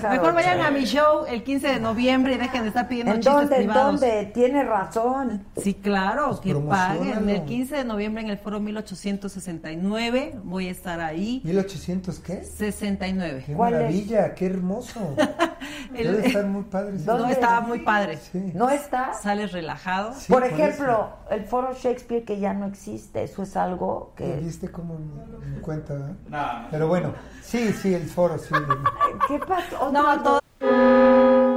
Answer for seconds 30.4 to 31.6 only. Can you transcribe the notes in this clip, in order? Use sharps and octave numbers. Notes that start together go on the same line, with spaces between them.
B3 C4 G#4